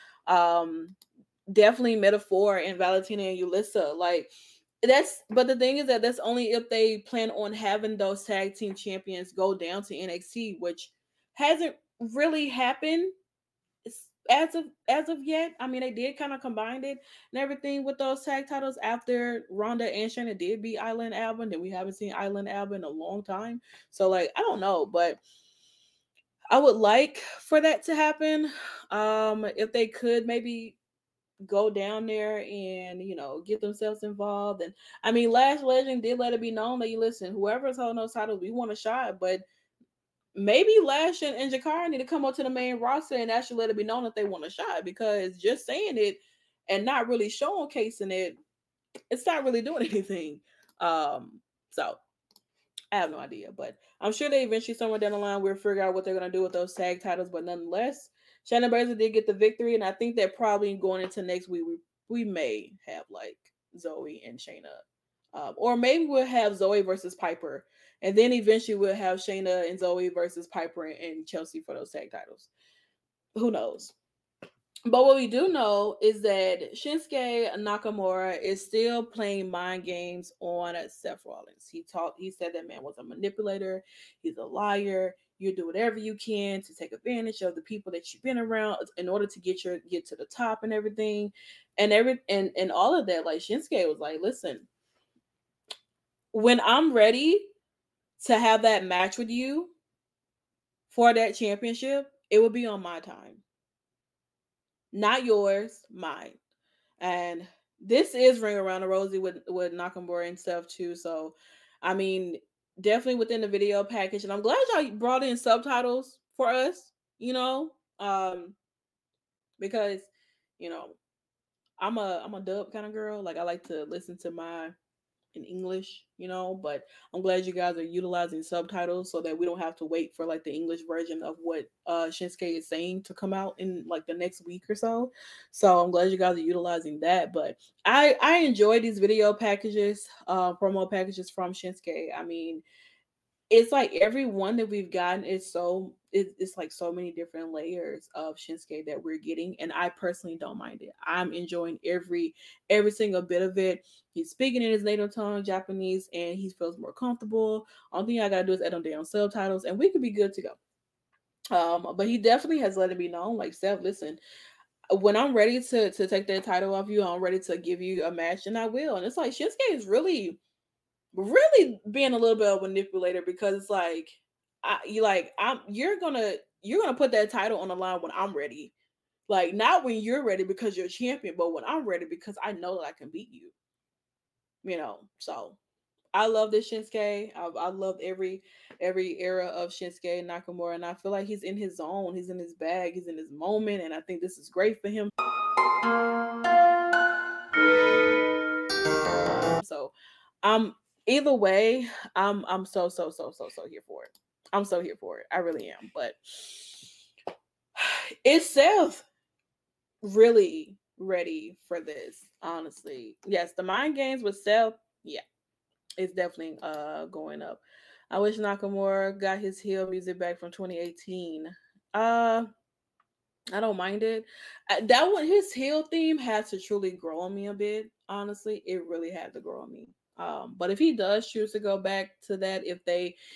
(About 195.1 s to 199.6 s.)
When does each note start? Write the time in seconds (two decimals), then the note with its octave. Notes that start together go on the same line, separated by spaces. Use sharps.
195.18 D#6
195.57 C6
195.83 A#3
196.44 F4
196.93 F#6
197.53 D#4 A4 B4 F6 A#6 C#7
198.70 G4
198.85 D#3
199.05 F2
199.26 A#1
199.42 E3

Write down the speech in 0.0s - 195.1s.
Um, definitely Meta-Four and Valentina and Yulisa. Like that's but the thing is that that's only if they plan on having those tag team champions go down to NXT, which hasn't really happened as of as of yet. I mean, they did kind of combine it and everything with those tag titles after Ronda and Shayna did beat Isla and Alba, and we haven't seen Isla and Alba in a long time. So like, I don't know, but I would like for that to happen. Um, if they could maybe go down there and you know get themselves involved. And I mean, Lash Legend did let it be known that you listen, whoever's holding those titles, we want a shot, but maybe Lash and, and Jakara need to come up to the main roster and actually let it be known that they want a shot because just saying it and not really showcasing it, it's not really doing anything. Um, so I have no idea, but I'm sure they eventually somewhere down the line we'll figure out what they're gonna do with those tag titles. But nonetheless, Shayna Baszler did get the victory, and I think that probably going into next week we we may have like Zoey and Shayna, um, or maybe we'll have Zoey versus Piper, and then eventually we'll have Shayna and Zoey versus Piper and Chelsea for those tag titles. Who knows? But what we do know is that Shinsuke Nakamura is still playing mind games on Seth Rollins. He talked, he said that man was a manipulator, he's a liar, you do whatever you can to take advantage of the people that you've been around in order to get your get to the top and everything. And every and and all of that like shinsuke was like listen when i'm ready to have that match with you for that championship it will be on my time not yours mine and this is ring around the Rosie with with nakamura and stuff too so i mean definitely within the video package. And I'm glad y'all brought in subtitles for us, you know, um, because you know, I'm a I'm a dub kind of girl. Like I like to listen to my in English, you know, but I'm glad you guys are utilizing subtitles so that we don't have to wait for like the English version of what uh Shinsuke is saying to come out in like the next week or so. So I'm glad you guys are utilizing that. But I I enjoy these video packages, uh promo packages from Shinsuke. I mean, it's like every one that we've gotten is so it, it's like so many different layers of Shinsuke that we're getting, and I personally don't mind it. I'm enjoying every every single bit of it. He's speaking in his native tongue, Japanese, and he feels more comfortable. Only thing I gotta do is add on down subtitles, and we could be good to go. Um, but he definitely has let it be known, like Seth, listen, when I'm ready to to take that title off you, I'm ready to give you a match, and I will. And it's like Shinsuke is really really being a little bit of a manipulator because it's like I, you like I'm you're gonna you're gonna put that title on the line when I'm ready. Like not when you're ready because you're a champion, but when I'm ready because I know that I can beat you. You know, so I love this Shinsuke. I, I love every every era of Shinsuke Nakamura, and I feel like he's in his zone. He's in his bag. He's in his moment, and I think this is great for him.